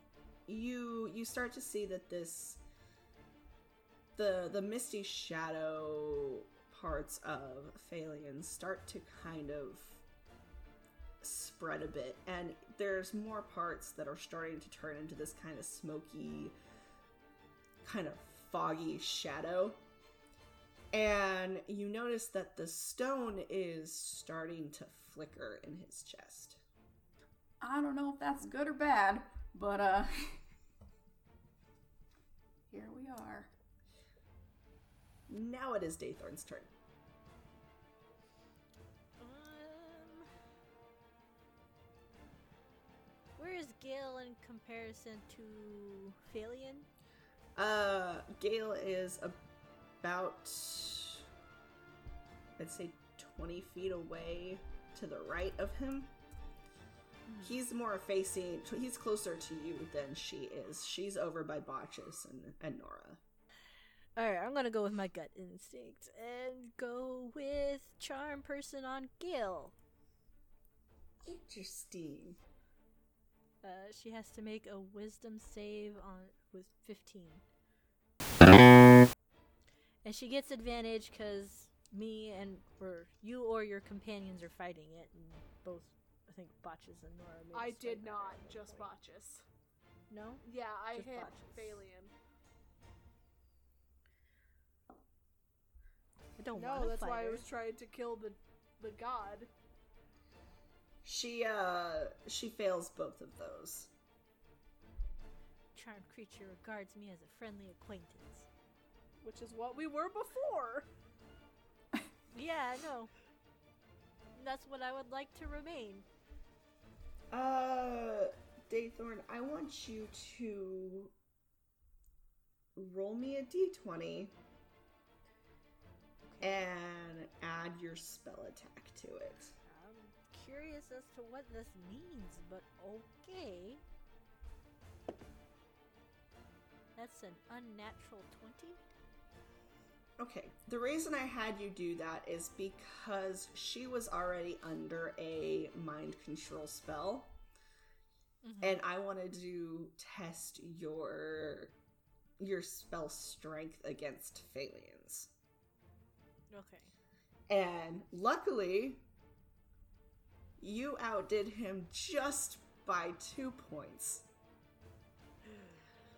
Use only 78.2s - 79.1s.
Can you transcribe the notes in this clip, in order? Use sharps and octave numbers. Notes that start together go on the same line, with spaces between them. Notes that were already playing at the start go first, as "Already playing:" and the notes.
E2
F#2
G2
B2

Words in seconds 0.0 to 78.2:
you you start to see that this the the misty shadow parts of Phalion start to kind of spread a bit, and there's more parts that are starting to turn into this kind of smoky, kind of foggy shadow and you notice that the stone is starting to flicker in his chest. I don't know if that's good or bad, but uh here we are. Now it is Daythorn's turn. Um, where is Gale in comparison to Phalion? Uh, Gale is about, I'd say, 20 feet away to the right of him. He's more facing, he's closer to you than she is. She's over by Botchus and, and Nora. Alright, I'm gonna go with my gut instinct and go with Charm Person on Gale. Interesting. Uh, she has to make a Wisdom save on with 15,